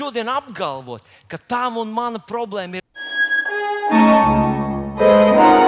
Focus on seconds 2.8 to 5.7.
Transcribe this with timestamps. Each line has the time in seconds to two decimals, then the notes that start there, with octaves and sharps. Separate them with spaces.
2.99 G#6
3.49 G#4
3.91 A3 C#4 D#4 D#5 A5 C#6
4.22 C#2
4.97 G#3 G#4 A4 B4 C5 D#5
5.34 C4 C#4 D#4 F4 A#4 F#5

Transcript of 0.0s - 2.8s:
šodien apgalvot, ka tā un mana problēma